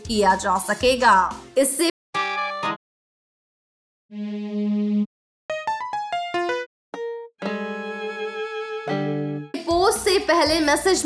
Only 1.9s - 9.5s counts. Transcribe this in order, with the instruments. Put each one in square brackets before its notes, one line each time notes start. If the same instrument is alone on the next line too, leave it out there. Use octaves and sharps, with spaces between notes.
[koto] G3 [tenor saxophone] G4 [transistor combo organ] G#5 D6
[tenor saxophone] D5
[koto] D3 E3 G#3 [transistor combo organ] A#5 D#6
[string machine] G#3
[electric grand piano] D#5
A5
B5
G#5
F5
F4
B4
[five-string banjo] A#4
[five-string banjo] G3 G#3 [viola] A4 G#5
[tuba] D3 [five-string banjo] G3 G4 F#5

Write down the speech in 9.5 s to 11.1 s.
पोस्ट से पहले मैसेज